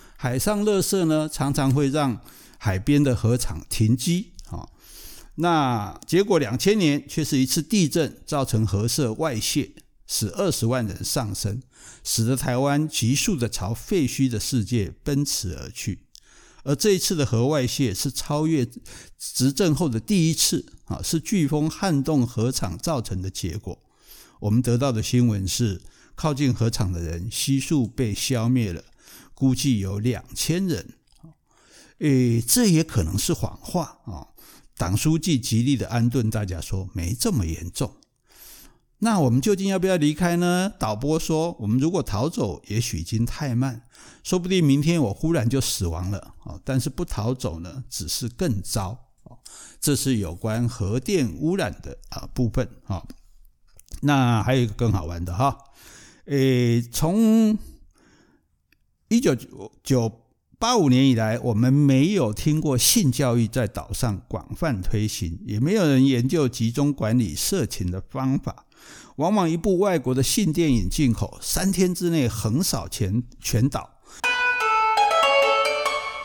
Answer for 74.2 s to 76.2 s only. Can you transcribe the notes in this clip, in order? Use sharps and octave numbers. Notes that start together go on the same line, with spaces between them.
B4
A4
G#5
E5
C#5
A4
D5
C#6